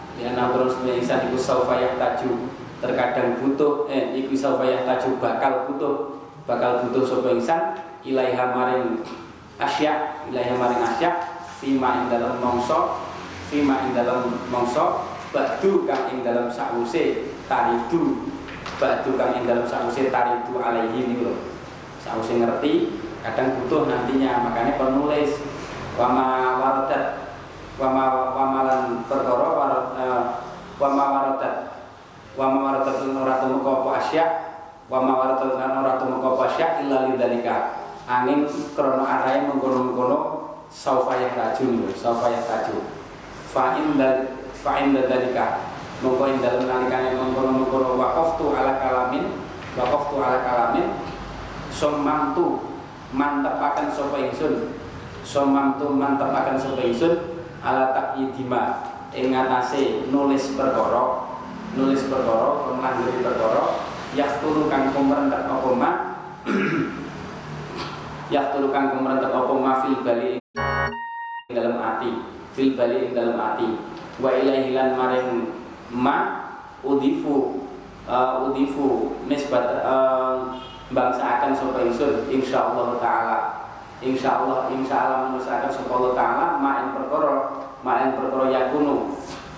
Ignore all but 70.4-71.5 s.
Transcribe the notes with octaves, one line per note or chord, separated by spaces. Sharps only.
D#2 C#3 C#5 F#6 A#6
A#5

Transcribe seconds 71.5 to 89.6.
ing dalem ati. Fil bali ing dalem ati. Wa ilaihi lan maring ma udifu uh, udifu nisbat uh, bangsa akan sapa ingsun? Insyaallah taala. Insyaallah insyaallah mengusahakan sapa Allah taala main perkara main perkara yakunu.